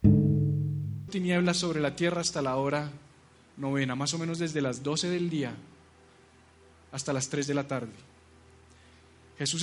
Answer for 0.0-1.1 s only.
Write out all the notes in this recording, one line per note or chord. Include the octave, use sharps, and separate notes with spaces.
G#2 D3